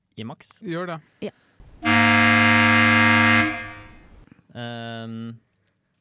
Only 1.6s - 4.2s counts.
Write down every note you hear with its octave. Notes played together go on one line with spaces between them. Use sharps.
G#2 A#3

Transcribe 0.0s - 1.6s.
Imax. Gjør det.